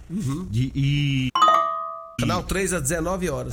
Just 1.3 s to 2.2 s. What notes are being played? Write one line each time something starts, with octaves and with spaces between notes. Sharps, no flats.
C6
D#6
E5
D6